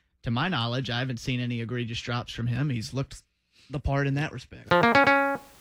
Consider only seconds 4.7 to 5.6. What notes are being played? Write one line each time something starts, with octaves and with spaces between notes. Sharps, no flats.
F3
A#3
C#4
C#4